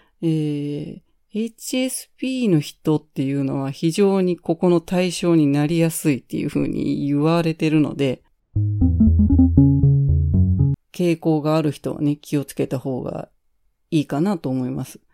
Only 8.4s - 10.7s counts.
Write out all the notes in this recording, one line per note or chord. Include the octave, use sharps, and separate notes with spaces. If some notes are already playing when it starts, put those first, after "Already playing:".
G#2
E2 C4
A3
E2
G#3
E2 C#4
C4
C#3 C#4
C#3
E2
F#2
C#3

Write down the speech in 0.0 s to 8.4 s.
えー、HSP の人っていうのは非常にここの対象になりやすいっていうふうに言われてるので、